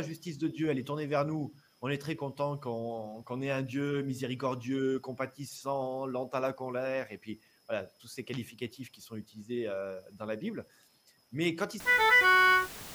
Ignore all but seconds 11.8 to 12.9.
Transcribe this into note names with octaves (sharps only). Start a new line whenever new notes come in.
B4
A4
B4
F#4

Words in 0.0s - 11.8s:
justice de Dieu, elle est tournée vers nous, on est très content qu'on qu ait un Dieu miséricordieux, compatissant, lent à la colère, et puis voilà, tous ces qualificatifs qui sont utilisés euh, dans la Bible. Mais quand il